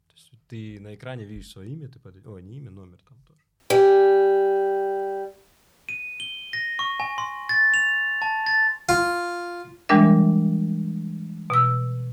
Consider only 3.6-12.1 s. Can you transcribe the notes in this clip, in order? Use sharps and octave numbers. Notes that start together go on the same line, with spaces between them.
G3 G#5
D#7
G7
A#6
C#6
G#5
C6
A6
F7
A5
A6
F4
E3 G3 G#3 D4 A#4 E5
B2 E6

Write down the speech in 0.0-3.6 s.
То есть ты на экране видишь свое имя, ты под... Ой, не имя, номер там тоже.